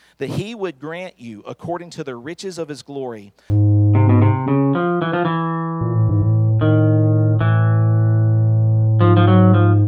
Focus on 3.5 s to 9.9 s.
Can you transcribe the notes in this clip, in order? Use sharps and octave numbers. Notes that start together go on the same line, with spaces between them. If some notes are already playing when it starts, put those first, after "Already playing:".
Already playing: G#2
C3
B2
C3
C#3
F3
E3
F3
E3
A#2
A2
G#2
A2
A2 D#3
A2 E3
G#2 F3
F3
F#3
F3